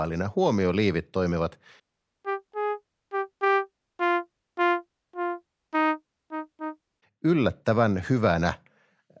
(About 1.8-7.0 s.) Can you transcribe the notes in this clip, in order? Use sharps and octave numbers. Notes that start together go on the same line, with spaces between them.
G4
G#4
G4
G4
F4
F4
F4
D#4
D#4
D#4